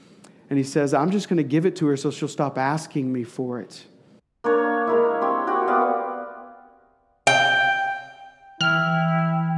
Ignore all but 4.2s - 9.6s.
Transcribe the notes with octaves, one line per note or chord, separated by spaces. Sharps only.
A#3 D4 C#5
G#3 A#3 E4
C4 G4 C#5
F#4 G4 F#5
B3 D5 F5
G5
E3 E4 G5 F6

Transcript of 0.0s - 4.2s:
And he says, I'm just going to give it to her so she'll stop asking me for it.